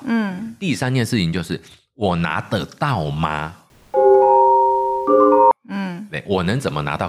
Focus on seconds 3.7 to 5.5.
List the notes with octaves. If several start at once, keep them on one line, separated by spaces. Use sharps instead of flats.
G4 C5 G#5
G#5
A#5
D4 G#4 C5 D6
C6
A#5